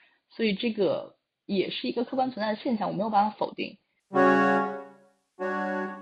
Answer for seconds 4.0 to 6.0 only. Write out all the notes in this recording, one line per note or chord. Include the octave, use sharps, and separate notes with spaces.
C#3 G3 C#4 F#4 C#5
G3 D4 F#4 C#5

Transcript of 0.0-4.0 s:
所以这个也是一个客观存在的现象，我没有办法否定。